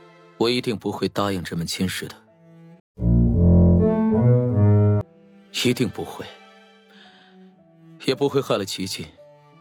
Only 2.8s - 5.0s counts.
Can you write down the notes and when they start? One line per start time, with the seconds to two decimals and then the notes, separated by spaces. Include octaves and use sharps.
2.98 A#1
3.30 F1
3.82 A3
4.16 B2
4.54 G#2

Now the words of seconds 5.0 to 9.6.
一定不会，也不会害了齐静，